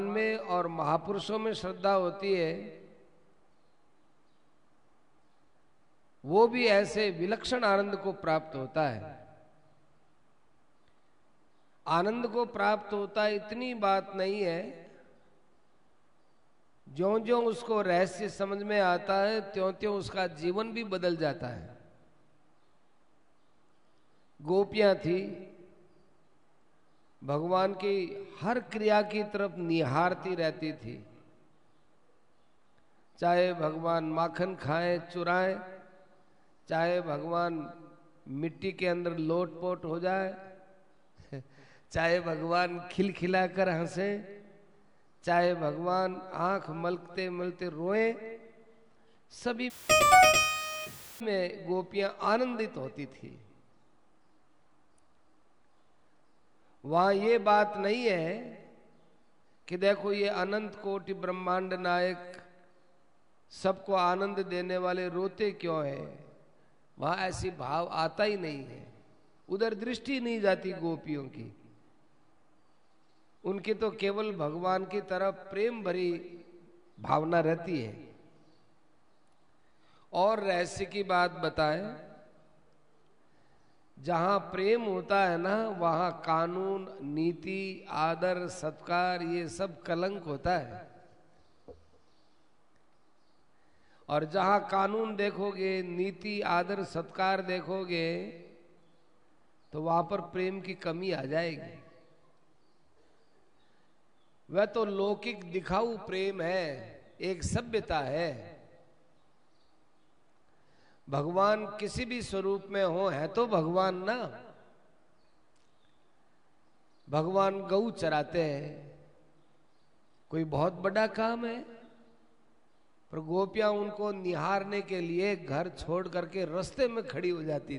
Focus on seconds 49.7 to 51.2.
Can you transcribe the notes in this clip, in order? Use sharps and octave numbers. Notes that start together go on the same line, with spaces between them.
D#5
D5
F#5
D#5
D#5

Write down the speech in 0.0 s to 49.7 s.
में और महापुरुषों में श्रद्धा होती है वो भी ऐसे विलक्षण आनंद को प्राप्त होता है। आनंद को प्राप्त होता है इतनी बात नहीं है। जो जो उसको रहस्य समझ में आता है त्यों त्यों उसका जीवन भी बदल जाता है। गोपियाँ थी। भगवान की हर क्रिया की तरफ़ निहारती रहती थी। चाहे भगवान माखन खाएँ, चुराएँ चाहे भगवान मिट्टी के अंदर लोट पोट हो जाए, चाहे भगवान खिलखिलाकर हंसे, चाहे भगवान आँख मलकते मलते रोए, सभी